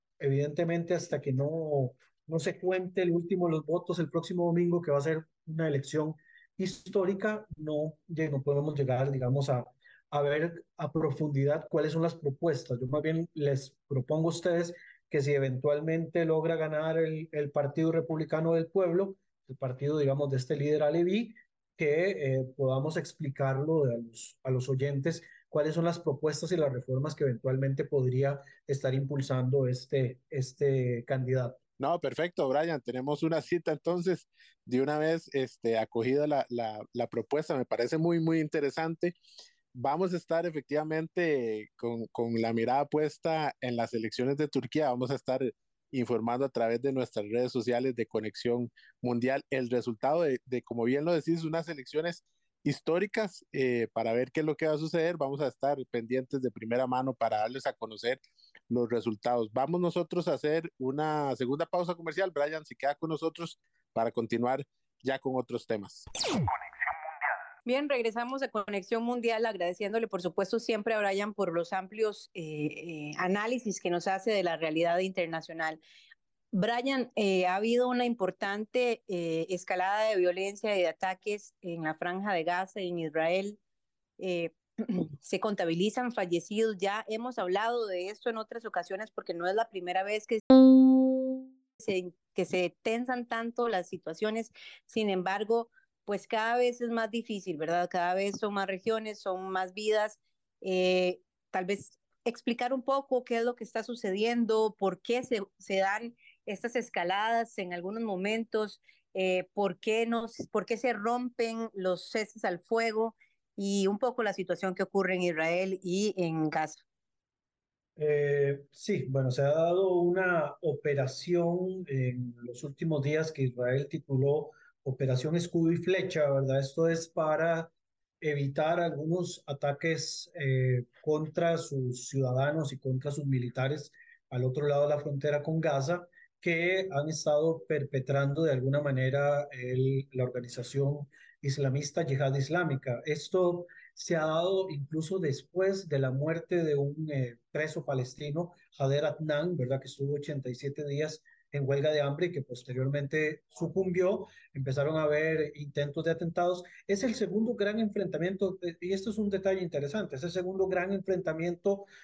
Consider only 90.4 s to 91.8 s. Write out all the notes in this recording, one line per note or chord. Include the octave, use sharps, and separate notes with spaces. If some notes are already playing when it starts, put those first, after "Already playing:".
C4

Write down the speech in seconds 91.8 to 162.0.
se, que se tensan tanto las situaciones. Sin embargo, pues cada vez es más difícil, ¿verdad? Cada vez son más regiones, son más vidas. Eh, tal vez explicar un poco qué es lo que está sucediendo, por qué se, se dan estas escaladas en algunos momentos, eh, por, qué nos, por qué se rompen los ceses al fuego y un poco la situación que ocurre en Israel y en Gaza. Eh, sí, bueno, se ha dado una operación en los últimos días que Israel tituló Operación Escudo y Flecha, ¿verdad? Esto es para evitar algunos ataques eh, contra sus ciudadanos y contra sus militares al otro lado de la frontera con Gaza, que han estado perpetrando de alguna manera la organización islamista Yihad Islámica. Esto se ha dado incluso después de la muerte de un eh, preso palestino, Hader Adnan, ¿verdad? Que estuvo 87 días en huelga de hambre y que posteriormente sucumbió, empezaron a haber intentos de atentados. Es el segundo gran enfrentamiento, eh, y esto es un detalle interesante, es el segundo gran enfrentamiento